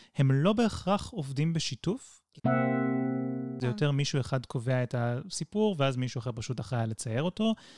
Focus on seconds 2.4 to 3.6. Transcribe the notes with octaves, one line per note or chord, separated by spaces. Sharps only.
C3 A#3 C4 E5 F#5